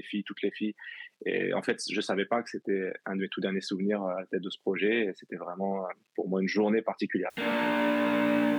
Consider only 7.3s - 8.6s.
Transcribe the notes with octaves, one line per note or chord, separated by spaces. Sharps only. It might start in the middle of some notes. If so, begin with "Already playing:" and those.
A#3 D4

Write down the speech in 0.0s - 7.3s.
filles, toutes les filles. Et en fait, je savais pas que c'était un de mes tout derniers souvenirs à la tête de ce projet. Et c'était vraiment, euh, pour moi, une journée particulière.